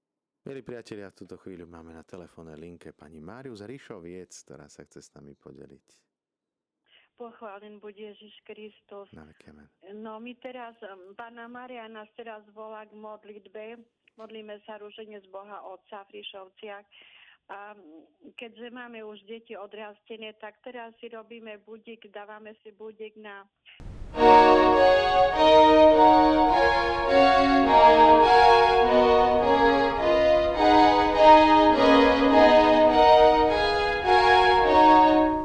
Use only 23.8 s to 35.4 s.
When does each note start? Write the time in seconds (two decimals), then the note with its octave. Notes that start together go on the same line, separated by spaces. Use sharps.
24.15 A#3 D#4 F#4 A#4 C#5
24.74 G#4 C#5 F#5
25.32 D#4 A#4 D#5
25.89 D#4 A#4 C#5 F#5
26.48 F4 A#4 C#5 G#5
27.06 C#4 F#4 C#5 F5
27.63 A#3 D#4 G#4
28.22 F#4 A#4 F5 G#5
28.80 B3 F#4 A#4 D#5
29.39 A#3 C#4 G#4
29.97 F4 B4 D#5
30.54 D#4 G#4 B4 F#5
31.13 D#4 G#4 D#5
31.71 A#3 C#4 G#4 B4 D#5
32.29 B3 D#4 G#4 D#5
32.87 D#4 A#4 D#5 F#5
33.46 G#4 B4 F5 G#5
34.03 F#4 A#4 F5 G#5
34.62 D#4 F#4 C#5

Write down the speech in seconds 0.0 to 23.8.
Milí priatelia, v túto chvíľu máme na telefónnej linke pani Máriu z Ríšoviec, ktorá sa chce s nami podeliť. Pochválen bude Ježiš Kristus. Na vekemen. No my teraz, pána Maria nás teraz volá k modlitbe. Modlíme sa rúženie z Boha Otca v Ríšovciach. A keďže máme už deti odrastené, tak teraz si robíme budík, dávame si budík na